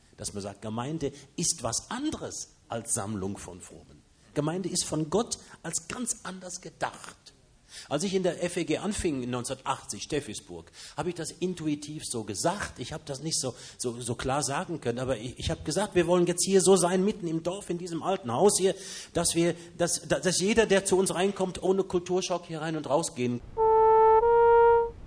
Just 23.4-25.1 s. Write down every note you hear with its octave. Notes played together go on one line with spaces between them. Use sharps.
A4
A#4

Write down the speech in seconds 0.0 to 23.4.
Dass man sagt, Gemeinde ist was anderes als Sammlung von Frommen. Gemeinde ist von Gott als ganz anders gedacht. Als ich in der FEG anfing in 1980, Steffisburg, habe ich das intuitiv so gesagt. Ich habe das nicht so, so, so klar sagen können, aber ich, ich habe gesagt, wir wollen jetzt hier so sein, mitten im Dorf, in diesem alten Haus hier, dass, wir, dass, dass jeder, der zu uns reinkommt, ohne Kulturschock hier rein und rausgehen